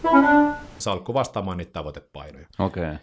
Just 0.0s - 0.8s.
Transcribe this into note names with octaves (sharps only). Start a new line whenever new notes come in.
E4
C#4
D4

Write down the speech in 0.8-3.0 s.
salkku vastaamaan niitä tavoitepainoja. Okay.